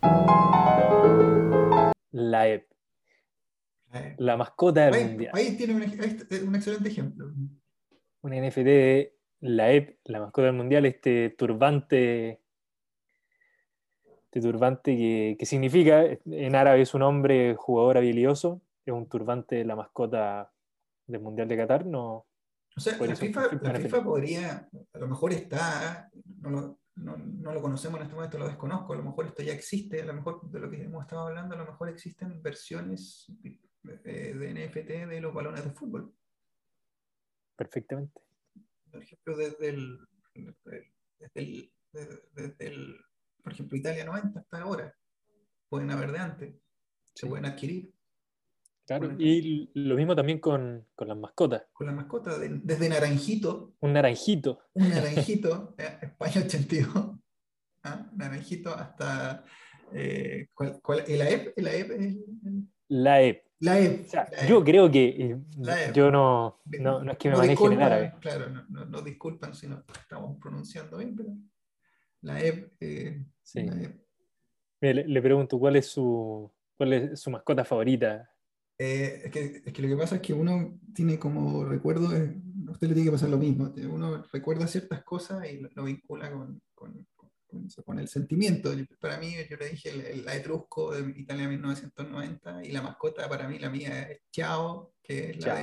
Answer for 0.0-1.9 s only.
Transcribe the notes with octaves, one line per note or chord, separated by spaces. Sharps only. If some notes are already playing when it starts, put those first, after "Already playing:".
E1 E2 D#3 F#3 E5 G#5
G#5 C6
F#5 A5
D#5 F#5
C5 D#5
G#4
A1 G#2 E3 A4
A4
A4
G#4 C5
A5
E5 G#5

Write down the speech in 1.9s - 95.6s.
la EP, la mascota del mundial. ahí tiene un, ej- un excelente ejemplo. Un NFT de la EP, la mascota del mundial, este turbante, este turbante que, que significa, en árabe es un hombre jugador habilidoso, es un turbante de la mascota del mundial de Qatar, no, O sea, la FIFA, la. FIFA podría, a lo mejor está, no lo, no, no lo conocemos en este momento, lo desconozco, a lo mejor esto ya existe, a lo mejor de lo que hemos estado hablando, a lo mejor existen versiones eh, de NFT de los balones de fútbol. perfectamente. Por ejemplo, desde el, desde el, desde- desde el- por ejemplo, Italia 90 hasta ahora, pueden haber de antes, se Sí. pueden adquirir Claro, y lo mismo también con, con las mascotas. con la mascota, de- desde Naranjito, Un naranjito, un naranjito, eh, España 82, ¿ah? naranjito hasta eh, ¿cuál- cuál- el AEP, el AEP es el- La EP. La EP. O sea, la yo EP. creo que eh, EP. yo no, no, no es que me Nos maneje en árabe. Claro, no, no- disculpan si no estamos pronunciando bien, pero la EP. eh, Sí. la. Mira, Le, le pregunto, ¿cuál es su, cuál es su mascota favorita? Eh, es que, es que lo que pasa es que uno tiene como recuerdo, a usted le tiene que pasar lo mismo, uno recuerda ciertas cosas y lo, lo vincula con, con- con con el sentimiento. Para mí, yo le dije, el, el- la Etrusco de Italia 1990 y la mascota para mí, la mía es Chao, que es la Chao.